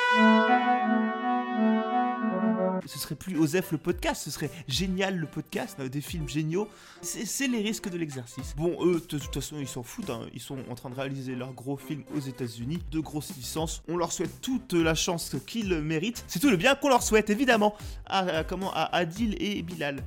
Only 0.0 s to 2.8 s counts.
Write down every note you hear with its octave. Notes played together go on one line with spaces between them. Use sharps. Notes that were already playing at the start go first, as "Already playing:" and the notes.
Already playing: B4
A3
B3 F#4
B3
A3
B3
A3
B3
A3
F#3
A3
F#3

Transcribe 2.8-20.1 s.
ce serait plus Osef le podcast, ce serait génial le podcast, euh, des films géniaux. C'est les risques de l'exercice. Bon, eux, de toute façon, ils s'en foutent, hein. ils sont en train de réaliser leur gros film aux États-Unis, de grosses licences. On leur souhaite toute la chance qu'ils méritent. C'est tout le bien qu'on leur souhaite, évidemment. À, à- comment, Adil et Bilal.